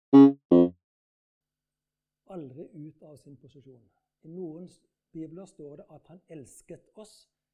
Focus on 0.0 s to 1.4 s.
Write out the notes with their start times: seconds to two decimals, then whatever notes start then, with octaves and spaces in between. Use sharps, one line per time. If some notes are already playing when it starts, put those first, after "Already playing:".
0.13 C#3
0.51 F2